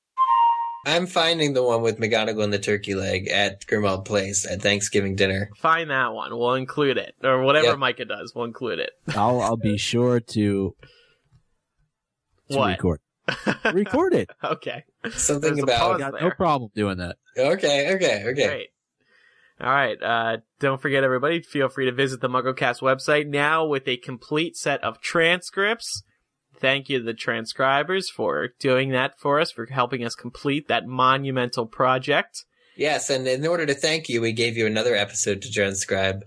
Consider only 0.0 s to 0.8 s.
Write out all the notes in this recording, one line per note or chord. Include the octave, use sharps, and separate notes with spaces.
C6
A#5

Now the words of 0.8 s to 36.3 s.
I'm finding the one with McGonagall and the turkey leg at Grimmauld Place at Thanksgiving dinner. Find that one. We'll include it, or whatever Yep. Micah does. We'll include it. I'll I'll be sure to, to What? record record it. okay. Something There's about pause. Got no problem doing that. okay, okay, okay. Great. All right. Uh, don't forget, everybody, feel free to visit the MuggleCast website now with a complete set of transcripts. Thank you to the transcribers for doing that for us, for helping us complete that monumental project. Yes, and in order to thank you, we gave you another episode to transcribe.